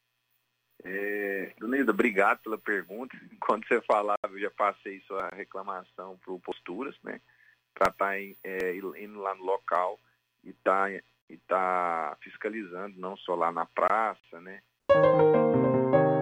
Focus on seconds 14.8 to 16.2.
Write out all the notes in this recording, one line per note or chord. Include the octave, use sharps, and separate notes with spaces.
D#3 C#5
C5
D#3
A#4
A#3 C5
C3
C5
C3
D#3 C#5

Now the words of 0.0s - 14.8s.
É, Donilda, obrigado pela pergunta. Enquanto você falava, eu já passei sua reclamação para o Posturas, né? Para estar tá é, indo lá no local e estar tá, e tá fiscalizando, não só lá na praça, né?